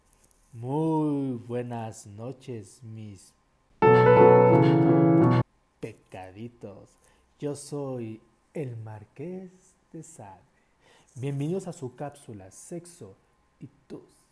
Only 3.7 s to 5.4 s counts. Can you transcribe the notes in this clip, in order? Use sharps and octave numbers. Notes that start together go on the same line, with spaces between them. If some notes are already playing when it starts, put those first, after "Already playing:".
B2 F#3 A4
B4
B2 F#3 A4
C#3 E3
C#3 E3
B2 F#3